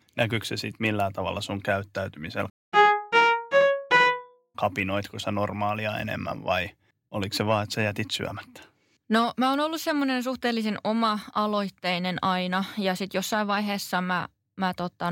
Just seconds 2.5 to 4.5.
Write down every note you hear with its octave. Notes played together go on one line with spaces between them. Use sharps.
G#4
A#4
C#5
B4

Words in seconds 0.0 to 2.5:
Näkyykö se sitten millään tavalla sun käyttäytymisellä?